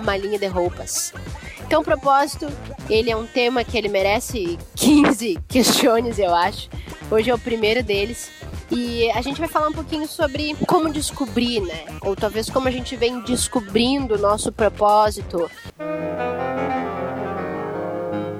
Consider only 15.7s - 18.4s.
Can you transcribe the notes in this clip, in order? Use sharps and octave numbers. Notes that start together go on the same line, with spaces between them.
E3 D#4
F2
F2 B3
C3 C4
F2 C#4
C4
F2
G3
C3 F#3
G3
F2 G#3
G3
D#3 F#3
G#2
D#3 F3
G#2
G#2